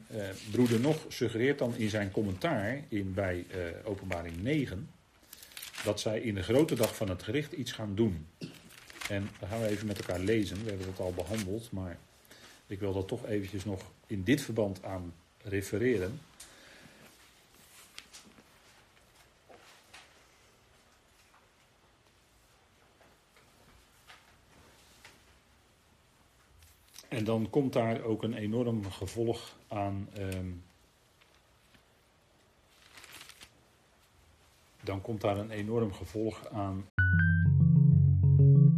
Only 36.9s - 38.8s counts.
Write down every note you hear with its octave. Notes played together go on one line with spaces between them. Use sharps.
F#2 F#6
E3
G6
F#2
C#3
E3
C#3
F#2
F#2
C#3
C#3
E3